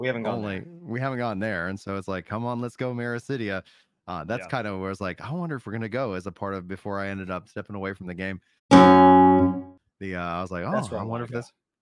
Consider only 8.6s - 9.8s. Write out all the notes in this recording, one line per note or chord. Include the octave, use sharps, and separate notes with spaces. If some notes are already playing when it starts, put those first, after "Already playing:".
F#2 C#4